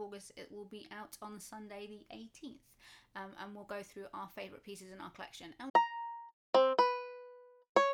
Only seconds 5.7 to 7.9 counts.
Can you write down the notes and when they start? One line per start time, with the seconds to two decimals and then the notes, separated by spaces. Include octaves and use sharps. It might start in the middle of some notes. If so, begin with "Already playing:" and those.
5.75 A#5
6.54 C4
6.79 B4
7.76 C#5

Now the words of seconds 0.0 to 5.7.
August, it will be out on Sunday the 18th. Um, and we'll go through our favourite pieces in our collection. And